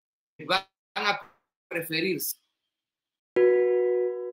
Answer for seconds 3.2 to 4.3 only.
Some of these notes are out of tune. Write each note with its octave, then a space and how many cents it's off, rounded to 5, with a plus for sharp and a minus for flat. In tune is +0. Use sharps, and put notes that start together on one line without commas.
F#4 -15 B4 -25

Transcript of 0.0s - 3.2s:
van a preferirse.